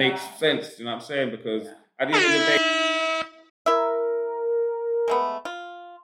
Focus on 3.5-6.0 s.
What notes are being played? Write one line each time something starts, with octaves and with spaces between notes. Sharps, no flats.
E4 A#4 E5
G#3 A3 B3
F4